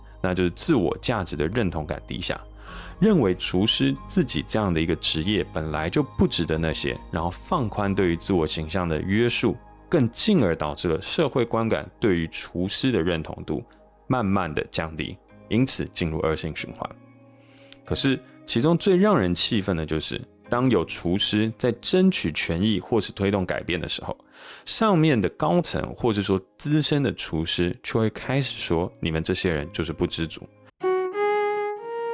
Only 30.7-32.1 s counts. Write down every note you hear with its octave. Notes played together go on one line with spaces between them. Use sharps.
F#4
G#4
A#4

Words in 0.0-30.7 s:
那就是自我价值的认同感低下。认为厨师自己这样的一个职业本来就不值得那些，然后放宽对于自我形象的约束，更进而导致了社会观感对于厨师的认同度慢慢的降低，因此进入恶性循环。可是其中最让人气愤的就是，当有厨师在争取权益或是推动改变的时候，上面的高层或者说资深的厨师却会开始说：“你们这些人就是不知足。”